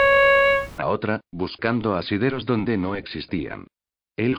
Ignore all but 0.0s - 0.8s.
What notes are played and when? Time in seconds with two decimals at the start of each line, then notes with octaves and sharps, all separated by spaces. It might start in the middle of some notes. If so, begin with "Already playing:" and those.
Already playing: C#5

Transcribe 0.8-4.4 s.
a otra, buscando asideros donde no existían. Él